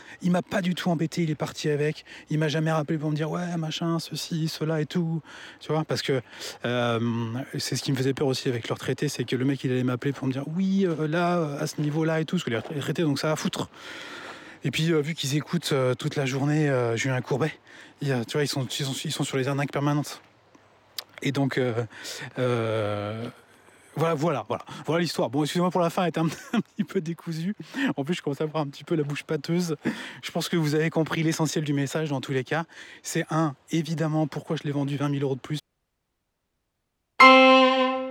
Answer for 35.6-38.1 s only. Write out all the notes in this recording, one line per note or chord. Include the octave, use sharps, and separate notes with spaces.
C4 C6 E6 C7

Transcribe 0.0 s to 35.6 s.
il m'a pas du tout embêté. Il est parti avec. Il m'a jamais rappelé pour me dire ouais machin, ceci, cela et tout. Tu vois? Parce que euh, c'est ce qui me faisait peur aussi avec le retraité, c'est que le mec il allait m'appeler pour me dire oui euh, là à ce niveau-là et tout, parce que les retraités donc ça va foutre. Et puis, vu qu'ils écoutent toute la journée Julien Courbet, tu vois, ils sont sur les arnaques permanentes. Et donc, euh, euh, voilà, voilà, voilà, voilà l'histoire. Bon, excusez-moi pour la fin, elle un, petit peu décousue. En plus, je commence à avoir un petit peu la bouche pâteuse. Je pense que vous avez compris l'essentiel du message dans tous les cas. C'est un, évidemment, pourquoi je l'ai vendu 20 000 euros de plus?